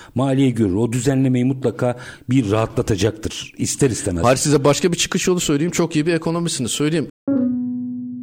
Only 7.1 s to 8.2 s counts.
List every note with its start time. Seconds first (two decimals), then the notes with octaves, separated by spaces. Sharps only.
7.28 C#4
7.36 B3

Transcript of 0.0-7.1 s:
Maliye görür. O düzenlemeyi mutlaka bir rahatlatacaktır. İster istemez. Hayır size başka bir çıkış yolu söyleyeyim. Çok iyi bir ekonomisiniz. Söyleyeyim.